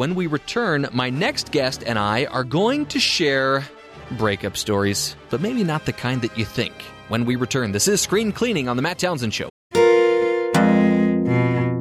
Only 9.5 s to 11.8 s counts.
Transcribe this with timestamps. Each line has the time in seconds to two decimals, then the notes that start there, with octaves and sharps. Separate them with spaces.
9.75 F4 A#4 B4
10.54 F2 G#3
11.27 B2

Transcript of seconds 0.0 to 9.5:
When we return, my next guest and I are going to share breakup stories, but maybe not the kind that you think. When we return, this is Screen Cleaning on the Matt Townsend Show.